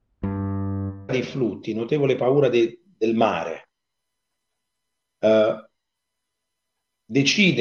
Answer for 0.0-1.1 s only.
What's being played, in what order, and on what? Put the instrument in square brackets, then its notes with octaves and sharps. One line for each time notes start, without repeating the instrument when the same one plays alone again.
[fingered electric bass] G2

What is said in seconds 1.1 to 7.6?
dei flutti, notevole paura de- del mare. Uh, decide